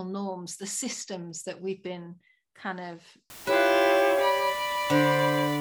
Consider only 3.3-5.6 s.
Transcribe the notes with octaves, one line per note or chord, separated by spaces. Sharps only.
E4 F4 G4 B4 C#5
D5 B5
D3 C5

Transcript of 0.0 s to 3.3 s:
norms, the systems that we've been kind of